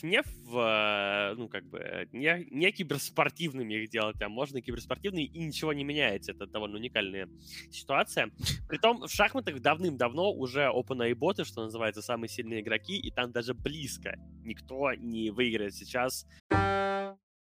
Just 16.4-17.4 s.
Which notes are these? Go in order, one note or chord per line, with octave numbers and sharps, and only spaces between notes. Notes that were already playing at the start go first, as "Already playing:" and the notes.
A#1 G2 G3 D#4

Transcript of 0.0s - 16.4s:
не в, э, ну, как бы, не, не киберспортивными их делать, а можно киберспортивные, и ничего не меняется. Это довольно уникальная ситуация. Притом, в шахматах давным-давно уже OpenAI боты, что называется, самые сильные игроки, и там даже близко никто не выиграет сейчас